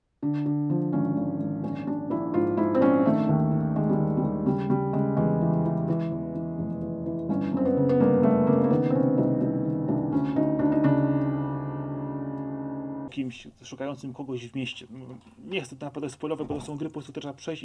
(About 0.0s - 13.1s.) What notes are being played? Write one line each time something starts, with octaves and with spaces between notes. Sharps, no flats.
D3
D3
F3
G#1 C#4
G#1
G#1
A#1 C#4
A#1 D4
A#1 E4
G#2 F4
G#2 E4
C4
A#1 C#4
D#3 A3
D#2
D#3
D#3 G#3
G3
D#2
G3
D#2
C#3 G3
C#3 G3
C#3 G#3
E2 G#3
E3
E3
E3
E2
E3
F1
E3
E3
G1 C#4
F#2 C4
B3
C#3
B3
G1 A#3
G1 A3
C#3 A#3
A#3
D#3 B3
C4
C3 C#4
C2 D#4
C2 D#4
D#3
C2 D4
D2 C#4
D2 D#4
D2 D4
D#4
C#3 D4